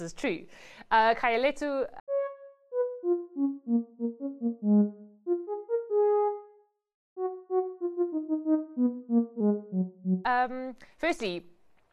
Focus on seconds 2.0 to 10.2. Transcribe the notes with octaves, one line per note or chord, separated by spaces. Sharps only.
C#5
B4
F4
C#4
A#3
A#3
C#4
A#3
G#3
F4
G#4
A#4
G#4
F#4
F#4
F4
F4
D#4
D#4
D#4
B3
A#3
A#3
G#3
F#3
F#3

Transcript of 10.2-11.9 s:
um, firstly,